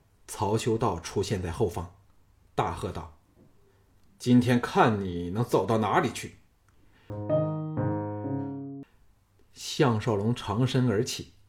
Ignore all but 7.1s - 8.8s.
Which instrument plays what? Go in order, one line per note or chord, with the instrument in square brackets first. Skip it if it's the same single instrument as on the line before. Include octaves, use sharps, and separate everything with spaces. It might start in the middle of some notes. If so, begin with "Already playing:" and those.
Already playing: [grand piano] G#2
D#3 D#5
G#2
C#3